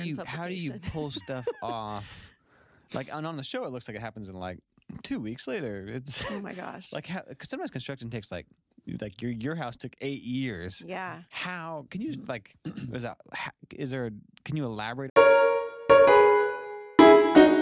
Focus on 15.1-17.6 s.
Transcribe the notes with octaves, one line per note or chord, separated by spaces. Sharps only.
A#4 C#5
A#4 C#5
G#4 B4
E4 G#4
D#4 F#4